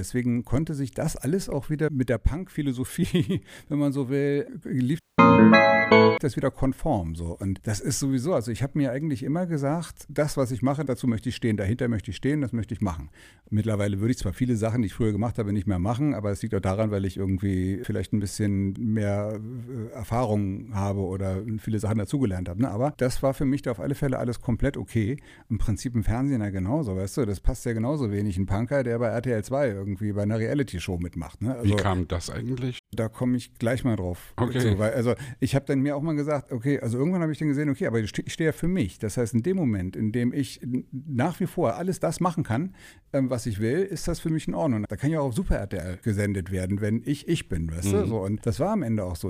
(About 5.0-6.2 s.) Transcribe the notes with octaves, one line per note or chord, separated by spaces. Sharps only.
F2 A#2 C#4 A#4 C6 D#6
A2
C#5 E5 G#5 B6 C7
A2 A3 B4 C#6 C#7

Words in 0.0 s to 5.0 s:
Deswegen konnte sich das alles auch wieder mit der Punk-Philosophie, wenn man so will, lief